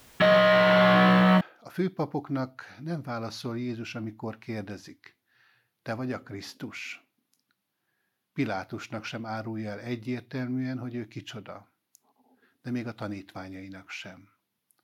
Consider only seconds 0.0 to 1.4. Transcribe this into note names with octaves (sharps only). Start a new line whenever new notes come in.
F#3 D#5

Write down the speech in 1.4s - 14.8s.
a főpapoknak nem válaszol Jézus, amikor kérdezik, te vagy a Krisztus? Pilátusnak sem árulja el egyértelműen, hogy ő kicsoda, de még a tanítványainak sem.